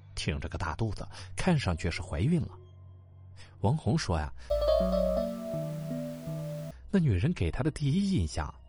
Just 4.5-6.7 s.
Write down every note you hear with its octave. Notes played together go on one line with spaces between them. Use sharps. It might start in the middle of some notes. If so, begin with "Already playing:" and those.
Already playing: A1 D5 E5
D5
C#5 D#5
F#3
D5 E5
A#3 D5 E5
D#3
B3
D#3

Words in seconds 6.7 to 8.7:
那女人给他的第一印象